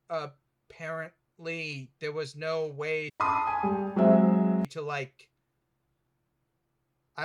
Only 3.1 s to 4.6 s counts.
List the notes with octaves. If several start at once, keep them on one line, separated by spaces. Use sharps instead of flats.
A5 B5 C6 D#6
G#5
G3
F#3 G#3 C4 C5 E5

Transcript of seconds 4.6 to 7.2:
to like I